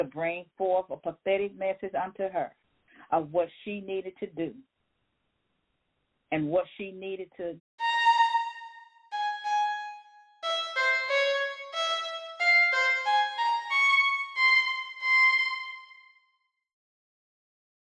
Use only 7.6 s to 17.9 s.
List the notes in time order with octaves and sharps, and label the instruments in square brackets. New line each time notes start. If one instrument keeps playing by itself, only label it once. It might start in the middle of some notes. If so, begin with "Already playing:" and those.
[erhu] A#5
G#5
G#5
E5
C5
C#5
E5
F5
C5
G#5
A#5
C#6
C6
C6